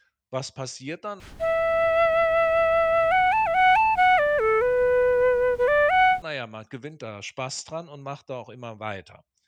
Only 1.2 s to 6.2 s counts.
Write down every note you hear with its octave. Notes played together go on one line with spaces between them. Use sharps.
E5
F#5
A5
E5
F#5
A5
F#5
D5
A4
B4
B4
D5
F#5